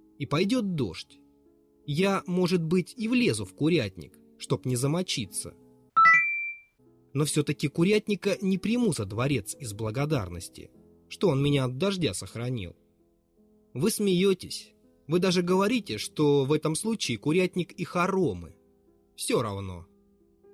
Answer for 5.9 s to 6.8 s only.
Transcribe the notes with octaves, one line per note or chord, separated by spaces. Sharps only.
E6
B6
D7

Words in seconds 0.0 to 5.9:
и пойдет дождь, я, может быть, и влезу в курятник, чтоб не замочиться.